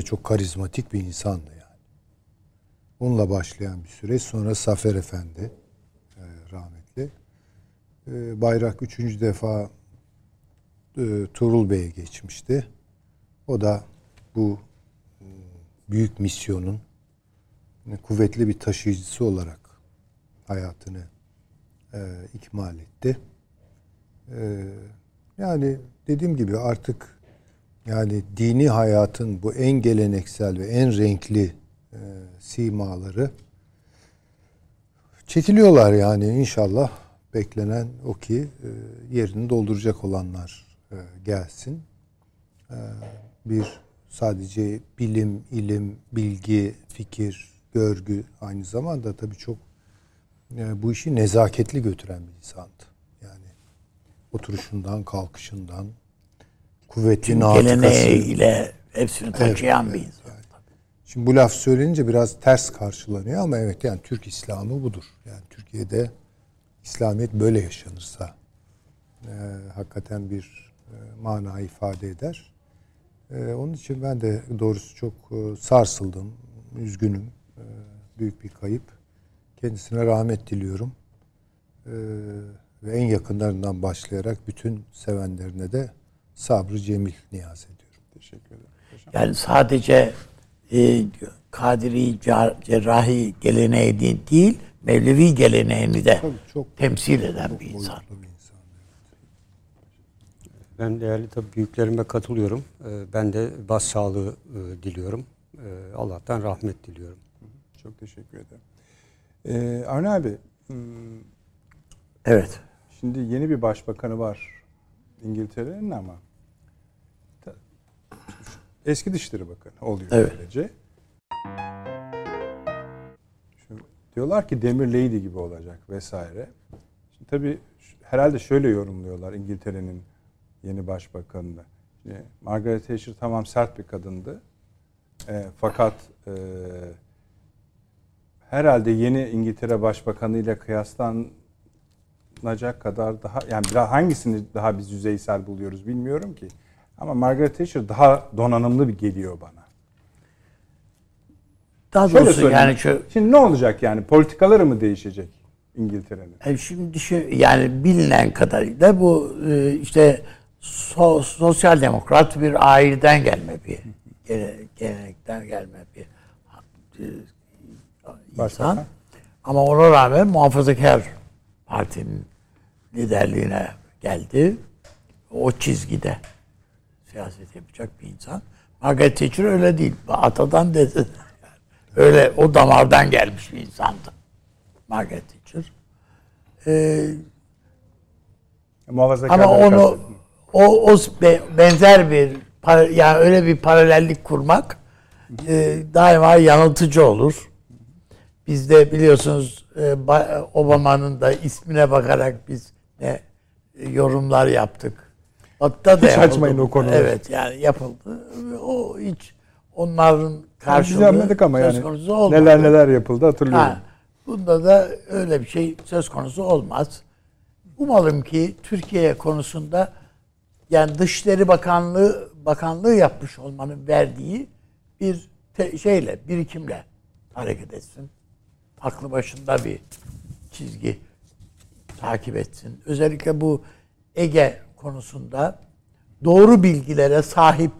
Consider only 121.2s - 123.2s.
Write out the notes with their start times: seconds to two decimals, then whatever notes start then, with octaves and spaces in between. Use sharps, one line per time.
121.31 A#5
121.45 G2
121.58 G#5
121.86 C3 C5
122.13 A#4
122.26 C2 G#4
122.33 A#4
122.41 C5
122.67 C2 D#5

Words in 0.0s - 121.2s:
çok karizmatik bir insandı yani. Onunla başlayan bir süreç. Sonra Safer Efendi e, rahmetli. E, Bayrak üçüncü defa e, Tuğrul Bey'e geçmişti. O da bu e, büyük misyonun kuvvetli bir taşıyıcısı olarak hayatını e, ikmal etti. E, yani dediğim gibi artık yani dini hayatın bu en geleneksel ve en renkli e, simaları çekiliyorlar yani inşallah beklenen o ki e, yerini dolduracak olanlar e, gelsin. E, bir sadece bilim, ilim, bilgi, fikir, görgü aynı zamanda tabii çok e, bu işi nezaketli götüren bir insandı. Yani oturuşundan, kalkışından, kuvvetli natıkası. geleneğiyle hepsini taşıyan bir insan. Şimdi bu laf söylenince biraz ters karşılanıyor ama evet yani Türk İslamı budur. Yani Türkiye'de İslamiyet böyle yaşanırsa e, hakikaten bir e, mana ifade eder. E, onun için ben de doğrusu çok e, sarsıldım, üzgünüm. E, büyük bir kayıp. Kendisine rahmet diliyorum. E, ve en yakınlarından başlayarak bütün sevenlerine de sabrı cemil niyaz ediyorum. Teşekkür ederim. Yani sadece e, Kadiri cer- cerrahi geleneği de- değil, Mevlevi geleneğini de Tabii çok temsil eden bir insan. boyutlu bir insan. Ben değerli tabii büyüklerime katılıyorum. Ee, Ben de başsağlığı e, diliyorum. Ee, Allah'tan rahmet diliyorum. Çok teşekkür ederim. Ee, Avni abi, hmm, Evet. şimdi yeni bir başbakanı var İngiltere'nin ama eski Dışişleri Bakanı oluyor Evet. böylece.